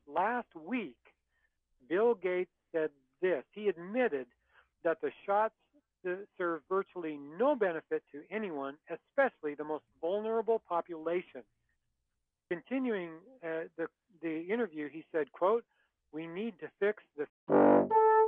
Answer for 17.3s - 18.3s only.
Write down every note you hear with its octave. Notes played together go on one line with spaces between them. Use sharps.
G1
A4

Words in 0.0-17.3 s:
last week, Bill Gates said this. He admitted that the shots serve virtually no benefit to anyone, especially the most vulnerable population. Continuing uh, the, the interview, he said, quote, we need to fix the